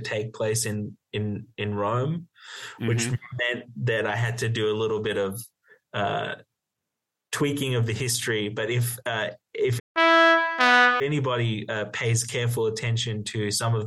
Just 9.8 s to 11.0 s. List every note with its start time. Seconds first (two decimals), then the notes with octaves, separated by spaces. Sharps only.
9.97 E4
10.60 B3